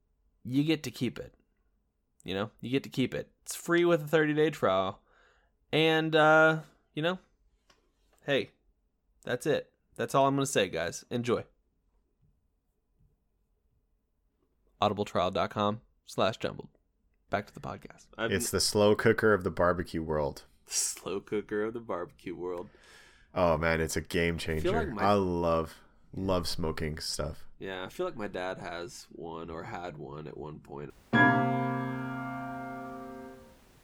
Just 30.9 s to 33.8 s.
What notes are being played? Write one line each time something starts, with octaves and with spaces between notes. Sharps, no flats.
C3 A#3 B5 G#6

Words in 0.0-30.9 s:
you get to keep it. You know, you get to keep it. It's free with a 30 day trial. And, uh, you know, hey, that's it. That's all I'm going to say, guys. Enjoy. Audibletrial.com slash jumbled. Back to the podcast. I'm It's the slow cooker of the barbecue world. the slow cooker of the barbecue world. Oh man, it's a game changer. like my- I love love smoking stuff. Yeah, I feel like my dad has one or had one at one point.